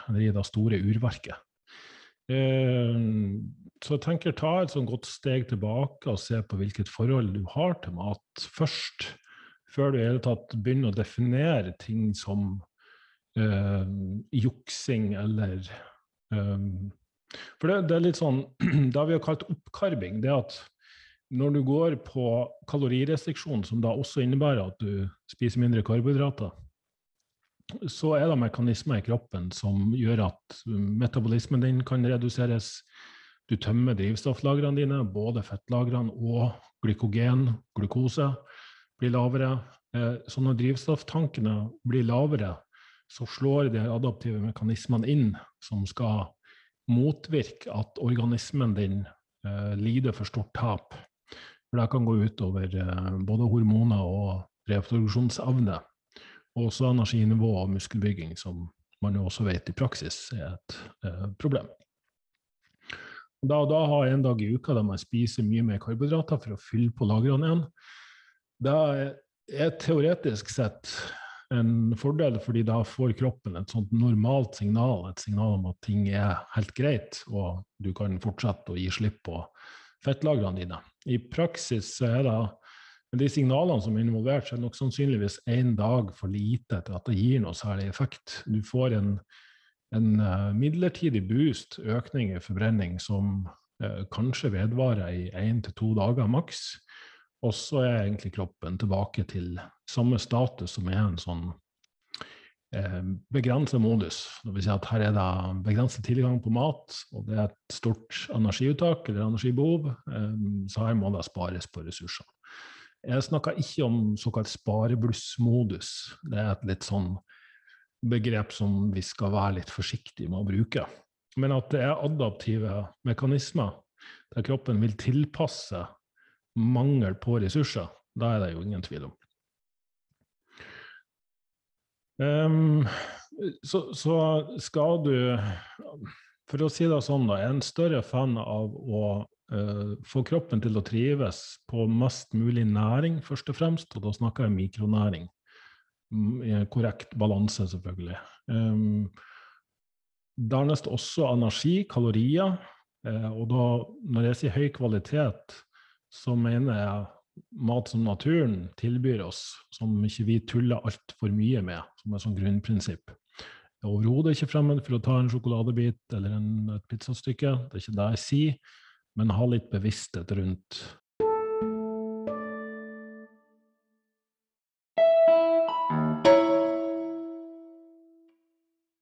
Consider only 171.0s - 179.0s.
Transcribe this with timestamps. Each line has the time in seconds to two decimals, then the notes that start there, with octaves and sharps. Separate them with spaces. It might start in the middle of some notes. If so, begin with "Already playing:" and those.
171.20 A4
171.62 A3
172.27 D5
174.98 E5
175.28 E4
175.69 B5
175.90 D#2
176.25 E4 C#5 A#5